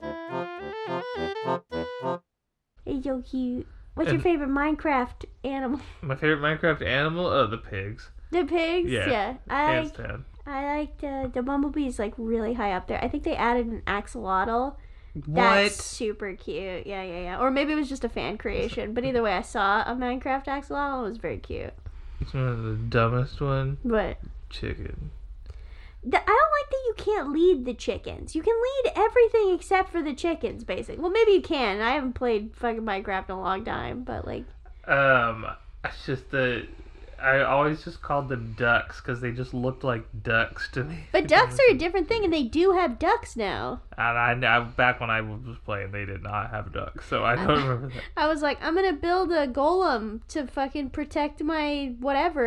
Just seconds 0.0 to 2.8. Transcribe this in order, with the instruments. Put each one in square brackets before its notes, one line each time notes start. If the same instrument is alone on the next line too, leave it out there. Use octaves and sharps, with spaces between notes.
[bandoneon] D2 [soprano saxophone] E4
[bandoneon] C3 F3 [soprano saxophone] F4
[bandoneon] D2 [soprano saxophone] G4
[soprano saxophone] A4
[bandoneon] C3 F3 [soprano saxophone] F4
[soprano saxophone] B4
[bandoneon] E2 [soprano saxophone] G4
[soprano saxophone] A4
[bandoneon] C3 F3
[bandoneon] E2 [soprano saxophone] B4
[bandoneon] C3 F3